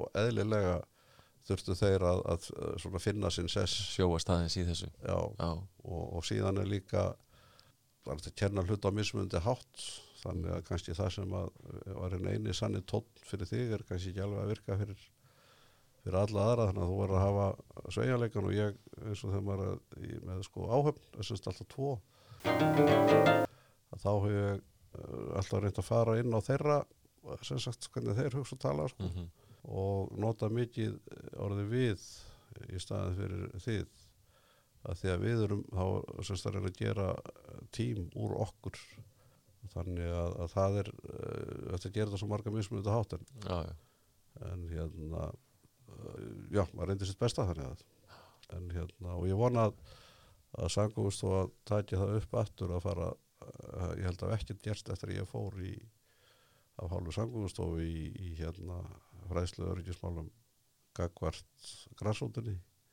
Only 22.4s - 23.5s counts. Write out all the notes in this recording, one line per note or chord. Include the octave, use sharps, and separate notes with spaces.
F#2 A#2 D#4 G5 C6
D#3
D3 B4
A2 G3 E4
A2 D#3 C4 D4 D#5
D#4 F4 F5 A5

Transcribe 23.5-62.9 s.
að þá hefur ég eh, alltaf reynd að fara inn á þeirra sem sagt hvernig þeir hugsa og tala sko mm og nota mikið orðið við í staðin fyrir þið. Að því að við erum þá semst að reyna að gera tím úr okkur. Þannig að, að það er uh, þetta gerir það svo marga mismunandi hátt en, en hérna já, maður reyndir sitt besta þannig að en hérna, og ég vona að að sangumst þó að tækja það upp aftur að fara, uh, ég held að ekkert gerst eftir að ég fór í af hálfu sangumstofu í, í hérna fræðslu öryggismálum gagvart grassótinni